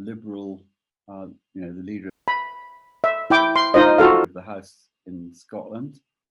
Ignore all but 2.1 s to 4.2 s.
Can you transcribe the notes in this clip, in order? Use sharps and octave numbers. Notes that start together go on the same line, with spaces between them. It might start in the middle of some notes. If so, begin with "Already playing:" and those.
B5
E5
E4 G5 D6
C6
D#4 F4 C5 D#5
F4 F#4 A4 F5